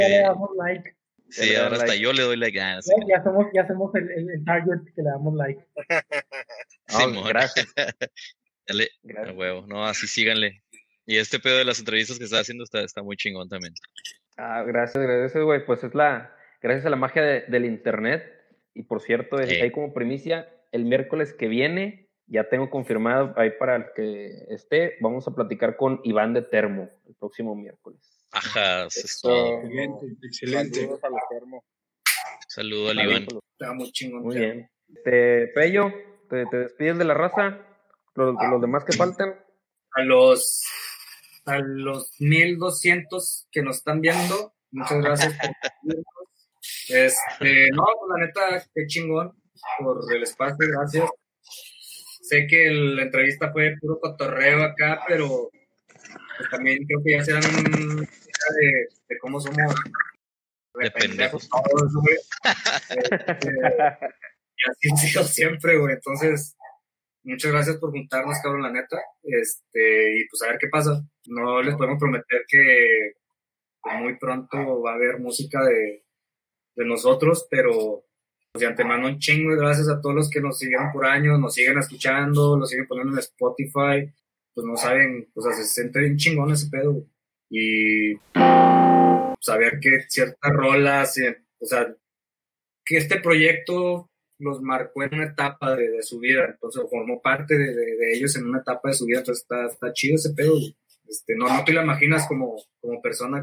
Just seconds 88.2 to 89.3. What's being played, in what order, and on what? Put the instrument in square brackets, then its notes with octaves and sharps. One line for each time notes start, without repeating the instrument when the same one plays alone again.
[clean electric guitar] F2 A#2 C4